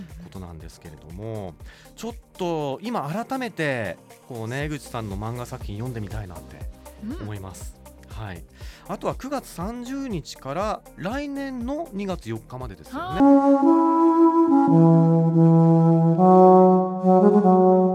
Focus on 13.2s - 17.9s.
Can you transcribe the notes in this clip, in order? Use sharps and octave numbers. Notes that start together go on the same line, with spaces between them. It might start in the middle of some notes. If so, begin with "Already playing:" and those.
Already playing: C#4
E4
C#4
E3
E3
F#3
F#3
G#3
G#3
F#3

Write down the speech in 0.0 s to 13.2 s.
うん。ことなんですけれどもちょっと今改めてこうね江口さんの漫画作品読んでみたいなってうん。思います。はい、あとは9月30日から来年の2月4日までですよね。